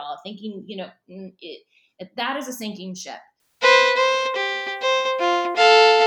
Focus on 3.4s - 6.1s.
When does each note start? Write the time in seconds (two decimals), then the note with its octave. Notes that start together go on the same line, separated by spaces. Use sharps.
3.62 B4 C5
3.96 C5
4.36 G4
4.82 C5
5.20 F4
5.57 A4 F5